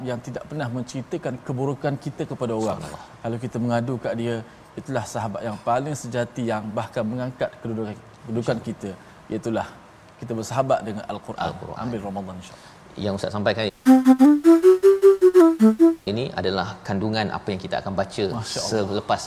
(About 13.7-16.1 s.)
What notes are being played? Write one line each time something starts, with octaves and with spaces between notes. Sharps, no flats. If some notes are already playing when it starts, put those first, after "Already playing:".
C4
C4
C4
D4
E4
F#4
G4
G4
F#4
F#4
E4
A3
E4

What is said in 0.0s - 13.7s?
yang tidak pernah menceritakan keburukan kita kepada orang. Kalau kita mengadu kat dia itulah sahabat yang paling sejati yang bahkan mengangkat kedudukan, kedudukan kita. Itulah kita bersahabat dengan al-Quran, al-Quran. ambil Ramadan insya-Allah yang Ustaz sampaikan